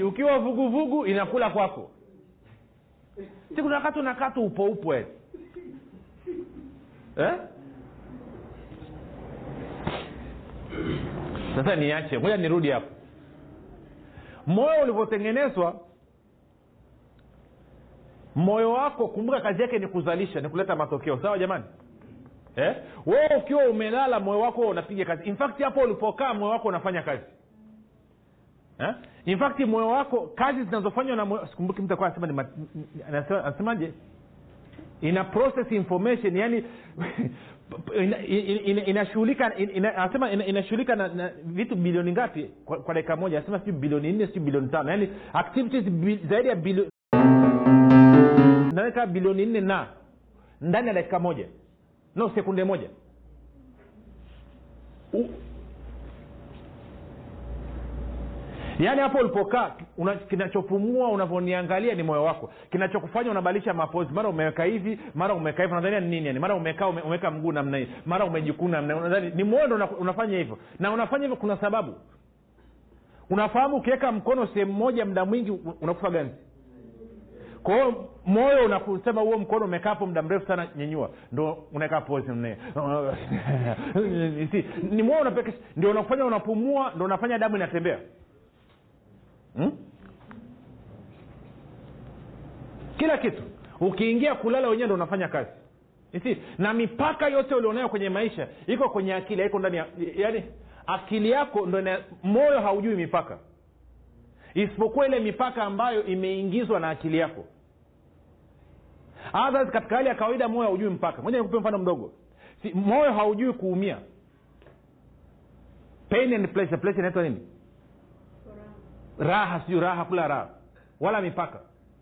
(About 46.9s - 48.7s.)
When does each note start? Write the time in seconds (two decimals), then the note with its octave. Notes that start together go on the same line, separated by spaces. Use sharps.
47.13 B2
47.19 C3
47.43 B2
47.66 C3
47.90 C3
48.13 D3
48.37 C#3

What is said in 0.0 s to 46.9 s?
Ukiwa vuguvugu vugu, inakula kwako. Siku nakatu wakati unakaa tu upo upo eh? eh? sasa niache. Moja nirudi hapo. Moyo ulivyotengenezwa moyo wako kumbuka kazi yake ni kuzalisha ni kuleta matokeo. Sawa jamani eh? ukiwa umelala moyo wako unapiga kazi. In fact hapo ulipokaa moyo wako unafanya kazi. Eh? in fact moyo wako kazi zinazofanywa na sikumbuki mtu anasema anasemaje? Ina process information yani inashughulika anasema inashughulika na, vitu bilioni ngapi? Kwa, kwa dakika moja anasema sijui bilioni nne sijui bilioni tano. Yani activities zaidi ya